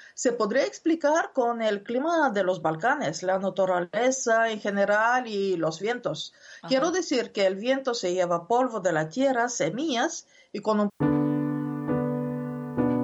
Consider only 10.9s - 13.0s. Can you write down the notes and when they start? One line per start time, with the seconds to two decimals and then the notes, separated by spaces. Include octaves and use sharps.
11.00 D3 B3 D4
11.88 D3 B3 D4
12.77 B2 B3 D4